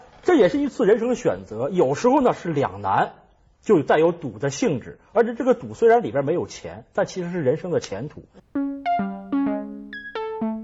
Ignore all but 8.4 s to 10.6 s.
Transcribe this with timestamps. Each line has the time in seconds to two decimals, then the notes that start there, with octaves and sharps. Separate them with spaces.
8.55 C#4
8.86 F5
8.99 G3
9.32 C#4
9.46 G#3
9.93 G#6
10.15 A4
10.42 A3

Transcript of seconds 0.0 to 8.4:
这也是一次人生选择，有时候呢是两难。就带有赌的性质，而且这个赌虽然里边没有钱，但其实是人生的前途。